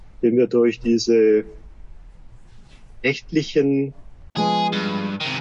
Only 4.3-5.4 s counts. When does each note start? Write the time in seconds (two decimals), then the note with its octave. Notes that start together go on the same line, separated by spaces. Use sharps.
4.37 F3 G#3 B3 G#4
4.73 G2
5.20 C3 D#3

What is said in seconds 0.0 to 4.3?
den wir durch diese rechtlichen,